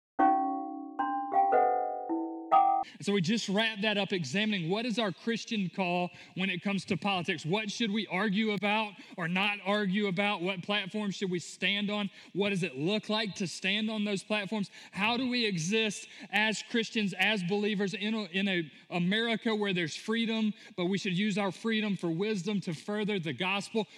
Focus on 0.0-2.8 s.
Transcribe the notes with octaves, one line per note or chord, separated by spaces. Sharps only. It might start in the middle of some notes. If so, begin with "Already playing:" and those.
C#4 D#4 F#4 C#5 F5 C#6
D4 A#5 C6
G4 F5 G5
A4 B4 C5 D#5 F#5
E4
E5 F#5 G5 A#5 D6 D#6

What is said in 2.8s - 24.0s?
And so we just wrapped that up examining what is our Christian call when it comes to politics? What should we argue about or not argue about? What platforms should we stand on? What does it look like to stand on those platforms? How do we exist as Christians, as believers in a, in a America where there's freedom, but we should use our freedom for wisdom to further the gospel?